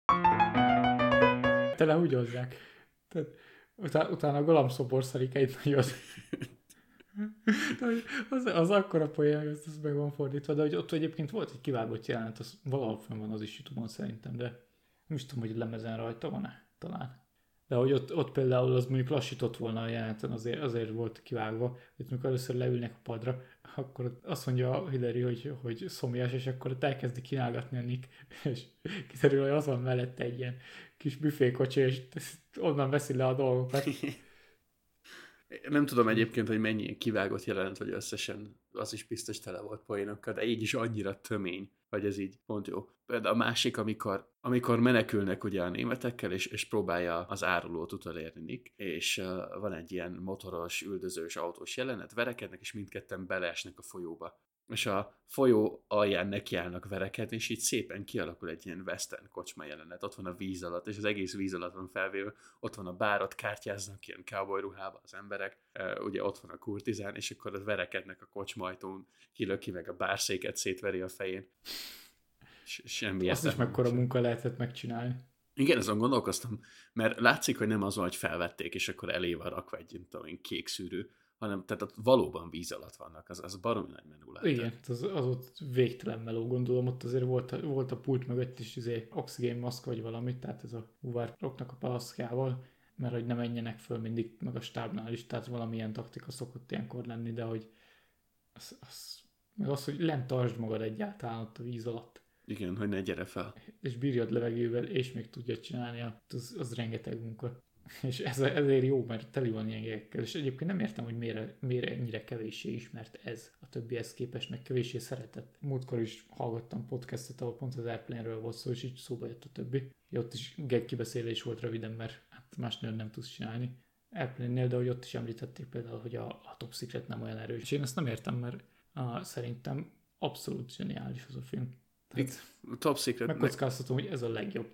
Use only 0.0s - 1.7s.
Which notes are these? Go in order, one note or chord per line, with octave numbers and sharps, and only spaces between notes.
F3 C#6
A5
A2
G#5
B2 F#5
F5
B2
F#5
B2 D5
C#5
B2 B4
B2 C#5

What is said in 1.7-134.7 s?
tele úgy hozzák. Tehát utána, utána a galamszobor szarik egy nagyot. az, az akkora poén, hogy ez, ez meg van fordítva, de hogy ott egyébként volt egy kivágott jelenet, az valahol fenn van az is youtube szerintem, de nem is tudom, hogy lemezen rajta van-e, talán. De hogy ott, ott például az mondjuk lassított volna a jeleneten, azért, azért volt kivágva, hogy amikor először leülnek a padra, akkor azt mondja a Hillary, hogy, hogy szomjas, és akkor ott elkezdi kínálgatni a Nick, és kiderül, hogy az van mellette egy ilyen kis büfékocsi, és onnan veszi le a dolgokat. Nem tudom egyébként, hogy mennyi kivágott jelenet, vagy összesen az is biztos tele volt poénokkal, de így is annyira tömény, hogy ez így pont jó. Például a másik, amikor, amikor menekülnek ugye a németekkel, és, és próbálja az árulót utolérni és uh, van egy ilyen motoros, üldözős autós jelenet, verekednek, és mindketten beleesnek a folyóba és a folyó alján nekiállnak verekedni, és így szépen kialakul egy ilyen western kocsma jelenet. Ott van a víz alatt, és az egész víz alatt van felvéve, ott van a bárat, kártyáznak ilyen cowboy ruhába az emberek, ugye ott van a kurtizán, és akkor ott verekednek a kocsmajtón, kilöki meg a bárszéket, szétveri a fején. Semmi Azt is mekkora munka lehetett megcsinálni. Igen, azon gondolkoztam, mert látszik, hogy nem az hogy felvették, és akkor elé van rakva egy, tudom kék szűrő, hanem tehát ott valóban víz alatt vannak, az, az baromi nagy menü lehet. Igen, az, az ott végtelen meló, gondolom, ott azért volt, a, volt a pult mögött is izé, oxigén maszk vagy valami, tehát ez a uvároknak a palaszkjával, mert hogy ne menjenek föl mindig, meg a stábnál is, tehát valamilyen taktika szokott ilyenkor lenni, de hogy az, az, meg az, hogy lent tartsd magad egyáltalán ott a víz alatt. Igen, hogy ne gyere fel. És bírjad levegővel, és még tudja csinálni, az, az rengeteg munka. És ez, ezért jó, mert teli van ilyen gyerekkel. És egyébként nem értem, hogy miért, miért ennyire kevéssé ismert ez a többihez képest, meg kevéssé szeretett. Múltkor is hallgattam podcastot, ahol pont az Airplane-ről volt szó, és így szóba jött a többi. Ja, ott is kibeszélés volt röviden, mert hát más nem tudsz csinálni. Airplane-nél, de hogy ott is említették például, hogy a, a Top Secret nem olyan erős. És én ezt nem értem, mert a, szerintem abszolút zseniális az a film. Tehát a Top Secret megkockáztatom, meg... hogy ez a legjobb.